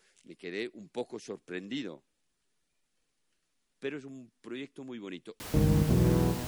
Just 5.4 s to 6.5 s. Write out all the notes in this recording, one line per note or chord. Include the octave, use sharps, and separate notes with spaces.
G1 C#2 D#3
B1 E2 B2